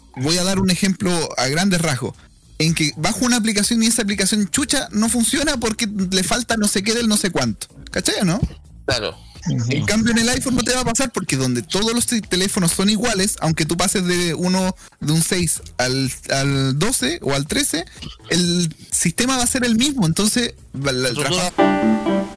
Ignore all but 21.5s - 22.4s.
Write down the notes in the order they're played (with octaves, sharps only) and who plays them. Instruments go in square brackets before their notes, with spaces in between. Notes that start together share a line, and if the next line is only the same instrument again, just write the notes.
[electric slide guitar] G3 E4 [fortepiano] D4 G4
[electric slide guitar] A2
G3 E4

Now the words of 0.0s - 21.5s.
voy a dar un ejemplo a grandes rasgos, en que bajo una aplicación y esa aplicación chucha no funciona porque le falta no sé qué del no sé cuánto. ¿Cachai o no? Claro. En cambio en el iPhone no te va a pasar porque donde todos los te- teléfonos son iguales, aunque tú pases de uno de un 6 al, al 12 o al 13, el sistema va a ser el mismo, entonces va- la, La el estructura va a